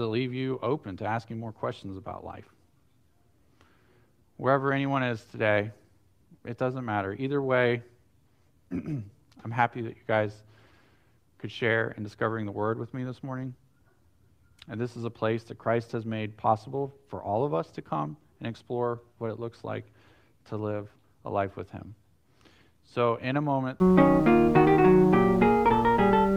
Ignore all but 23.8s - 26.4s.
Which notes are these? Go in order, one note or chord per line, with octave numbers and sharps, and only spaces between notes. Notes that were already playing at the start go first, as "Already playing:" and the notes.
Already playing: F#3
D#3 C#4
A#3 F4
D#3 F#4
G4
F#4
F#3
A#2 G4
A#3 G#4
A#4
A#2 A4
A#4
G3 G#4
A4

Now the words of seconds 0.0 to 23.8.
leave you open to asking more questions about life? wherever anyone is today, it doesn't matter. Either way, I'm happy that you guys could share in discovering the Word with me this morning. And this is a place that Christ has made possible for all of us to come and explore what it looks like to live a life with Him. So, in a moment,